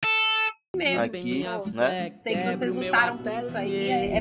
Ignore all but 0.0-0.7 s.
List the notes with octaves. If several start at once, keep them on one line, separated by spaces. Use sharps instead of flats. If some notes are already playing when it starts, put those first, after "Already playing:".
A4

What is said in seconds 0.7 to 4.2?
mesmo. aqui, né? Sei que vocês lutaram por isso aí. É, é